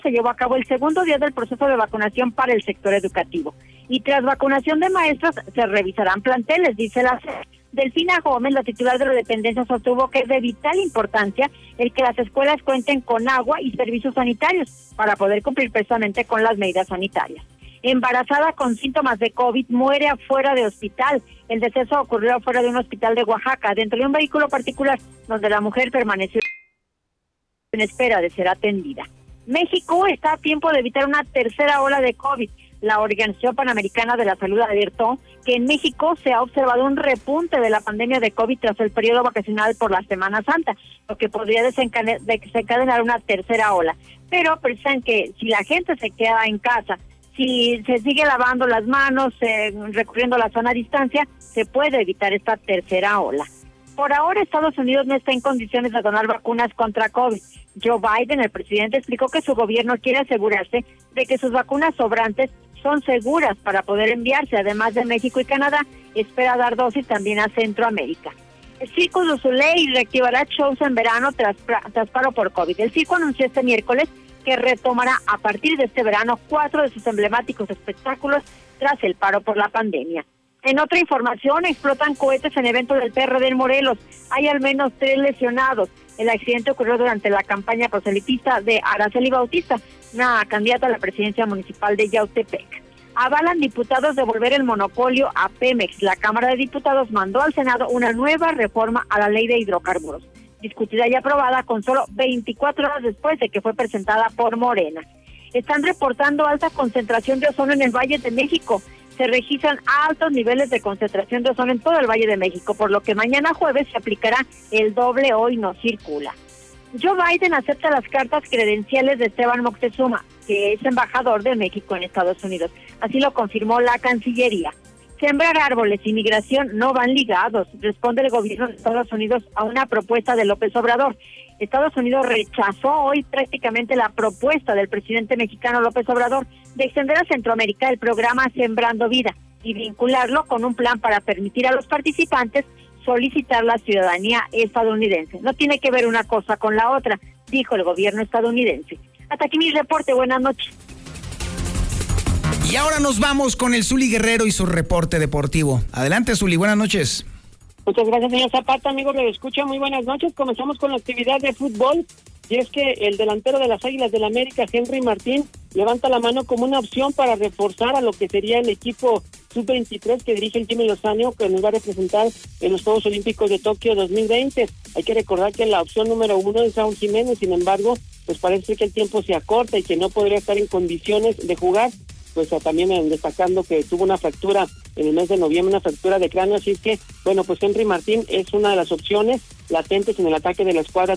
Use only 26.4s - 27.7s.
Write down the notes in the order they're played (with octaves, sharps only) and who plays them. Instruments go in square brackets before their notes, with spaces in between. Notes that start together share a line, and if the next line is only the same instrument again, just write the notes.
[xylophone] C7 D#7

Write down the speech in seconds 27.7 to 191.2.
en espera de ser atendida. México está a tiempo de evitar una tercera ola de COVID la Organización Panamericana de la Salud advirtió que en México se ha observado un repunte de la pandemia de COVID tras el periodo vacacional por la Semana Santa, lo que podría desencadenar una tercera ola. Pero pensan que si la gente se queda en casa, si se sigue lavando las manos, eh, recurriendo a la zona a distancia, se puede evitar esta tercera ola. Por ahora Estados Unidos no está en condiciones de donar vacunas contra COVID. Joe Biden, el presidente, explicó que su gobierno quiere asegurarse de que sus vacunas sobrantes son seguras para poder enviarse, además de México y Canadá, espera dar dosis también a Centroamérica. El Circo du Soleil reactivará shows en verano tras, tras paro por COVID. El circo anunció este miércoles que retomará a partir de este verano cuatro de sus emblemáticos espectáculos tras el paro por la pandemia. En otra información, explotan cohetes en evento del PRD en Morelos. Hay al menos tres lesionados. El accidente ocurrió durante la campaña proselitista de Araceli Bautista, una candidata a la presidencia municipal de Yautepec. Avalan diputados devolver el monopolio a Pemex. La Cámara de Diputados mandó al Senado una nueva reforma a la ley de hidrocarburos, discutida y aprobada con solo 24 horas después de que fue presentada por Morena. Están reportando alta concentración de ozono en el Valle de México. Se registran altos niveles de concentración de ozono en todo el Valle de México, por lo que mañana jueves se aplicará el doble hoy no circula. Joe Biden acepta las cartas credenciales de Esteban Moctezuma, que es embajador de México en Estados Unidos. Así lo confirmó la Cancillería. Sembrar árboles y migración no van ligados, responde el gobierno de Estados Unidos a una propuesta de López Obrador. Estados Unidos rechazó hoy prácticamente la propuesta del presidente mexicano López Obrador de extender a Centroamérica el programa Sembrando Vida y vincularlo con un plan para permitir a los participantes solicitar la ciudadanía estadounidense. No tiene que ver una cosa con la otra, dijo el gobierno estadounidense. Hasta aquí mi reporte. Buenas noches. Y ahora nos vamos con el Zuli Guerrero y su reporte deportivo. Adelante, Zuli, buenas noches. Muchas gracias, señor Zapata. Amigo me escucha, muy buenas noches. Comenzamos con la actividad de fútbol. Y es que el delantero de las Águilas del la América, Henry Martín, levanta la mano como una opción para reforzar a lo que sería el equipo sub-23 que dirige el Jimmy Lozano, que nos va a representar en los Juegos Olímpicos de Tokio 2020. Hay que recordar que la opción número uno es Raúl Jiménez, sin embargo, pues parece que el tiempo se acorta y que no podría estar en condiciones de jugar pues también destacando que tuvo una fractura en el mes de noviembre, una fractura de cráneo, así es que, bueno, pues Henry Martín es una de las opciones latentes en el ataque de la escuadra